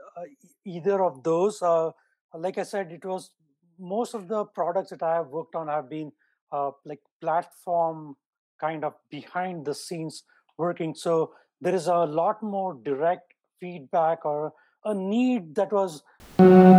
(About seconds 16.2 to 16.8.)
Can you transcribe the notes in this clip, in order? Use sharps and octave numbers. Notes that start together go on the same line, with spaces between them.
F#3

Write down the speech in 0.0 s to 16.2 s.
uh, either of those. Uh, like i said it was most of the products that i have worked on have been uh, like platform kind of behind the scenes working. So there is a lot more direct feedback or a need that was